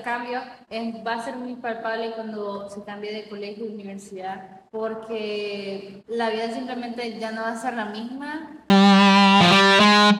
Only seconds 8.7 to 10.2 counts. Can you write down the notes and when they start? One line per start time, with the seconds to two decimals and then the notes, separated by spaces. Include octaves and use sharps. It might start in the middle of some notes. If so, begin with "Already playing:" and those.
Already playing: G3
9.41 F3
9.51 G3
9.80 G#3